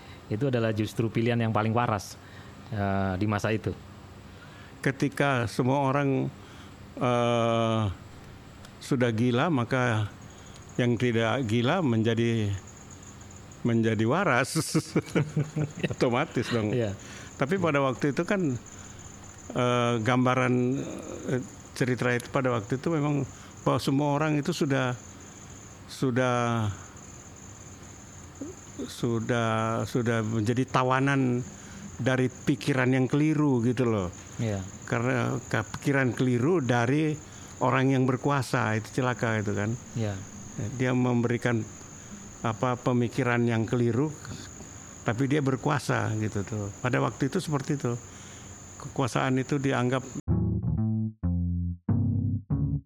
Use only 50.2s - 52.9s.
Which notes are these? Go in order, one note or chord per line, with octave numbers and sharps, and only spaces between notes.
E2 A2 E3 F#3
A#1 D#2
A2
F2
A1 G2 C3 A#3
G#1 D2 C#3